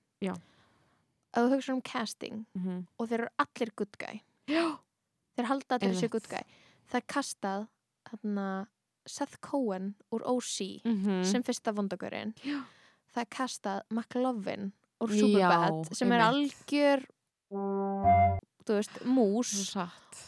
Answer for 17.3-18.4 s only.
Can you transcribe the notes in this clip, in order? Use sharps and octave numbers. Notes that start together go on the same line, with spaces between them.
G3
F#2 F5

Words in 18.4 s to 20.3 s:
þú veist, mús. Satt.